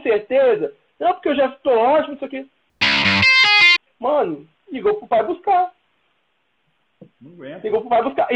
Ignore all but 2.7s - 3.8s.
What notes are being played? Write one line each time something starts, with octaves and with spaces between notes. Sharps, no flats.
C#2
G2
C5
G#4
F4